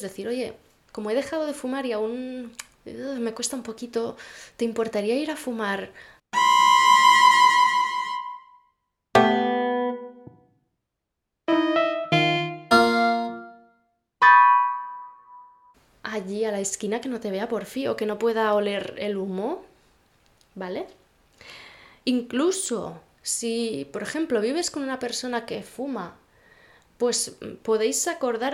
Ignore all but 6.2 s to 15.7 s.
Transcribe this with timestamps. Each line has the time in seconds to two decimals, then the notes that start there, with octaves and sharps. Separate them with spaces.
6.34 B5 C6
9.15 A3 B3 G4
11.48 D#4 E4 D#5
11.76 E5
12.12 D#3 F4
12.71 A#3 F4 F5
14.22 B5 C#6 D#6 G6 A6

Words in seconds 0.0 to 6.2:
decir, oye, como he dejado de fumar y aún me cuesta un poquito, ¿te importaría ir a fumar